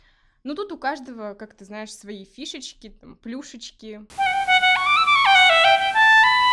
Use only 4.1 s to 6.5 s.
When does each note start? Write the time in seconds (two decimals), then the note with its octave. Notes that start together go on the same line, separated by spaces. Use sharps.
4.18 G5
4.26 F#5
4.33 G5
4.47 F#5
4.62 F#5
4.76 C#6
4.86 D6
4.97 E6
5.06 D6
5.15 C#6
5.26 G5
5.35 F#5
5.50 E5
5.64 G5
5.79 G5
5.94 A5
6.24 B5